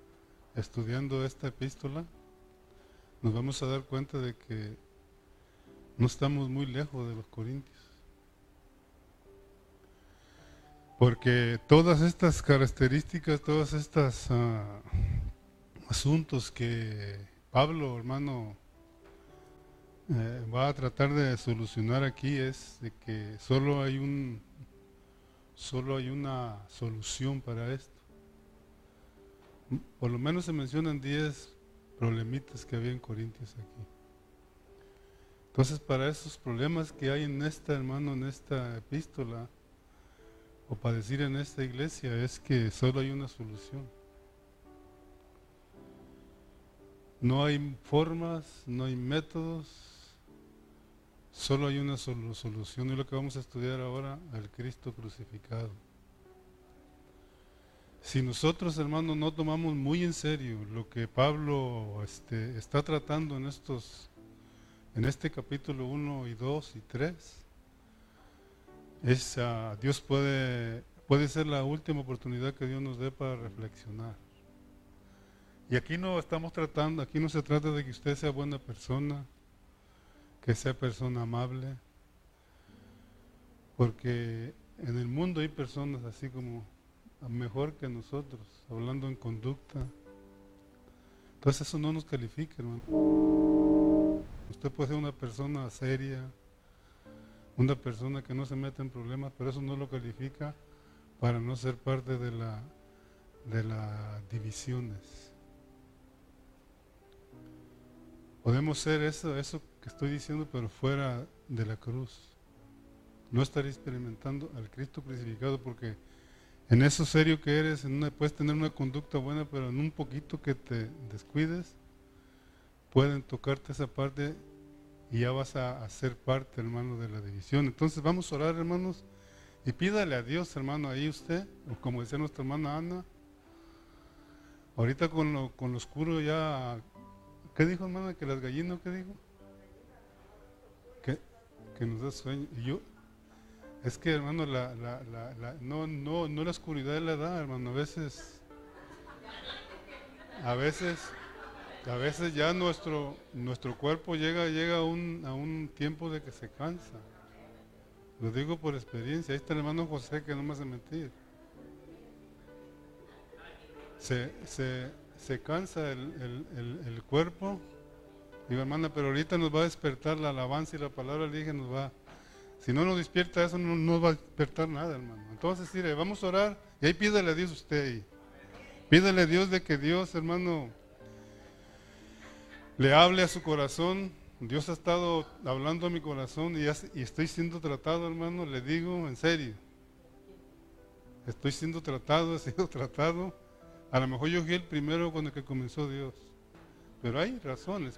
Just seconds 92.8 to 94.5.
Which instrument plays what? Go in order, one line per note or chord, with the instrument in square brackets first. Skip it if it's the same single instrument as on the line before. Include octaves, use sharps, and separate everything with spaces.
[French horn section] D3 G3 D#4